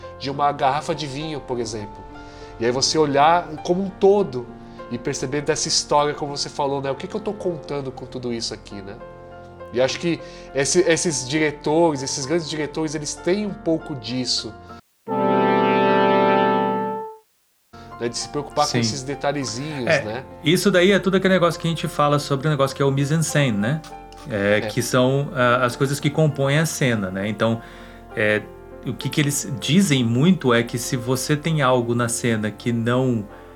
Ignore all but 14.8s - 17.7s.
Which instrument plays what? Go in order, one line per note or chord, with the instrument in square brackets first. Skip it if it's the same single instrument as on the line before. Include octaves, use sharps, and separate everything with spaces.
[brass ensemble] B2 E3 C4 [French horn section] G3 [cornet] A4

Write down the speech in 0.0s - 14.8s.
de uma garrafa de vinho, por exemplo. E aí você olhar como um todo e perceber dessa história, como você falou, né? O que, que eu tô contando com tudo isso aqui, né? E acho que esse- esses diretores, esses grandes diretores, eles têm um pouco disso,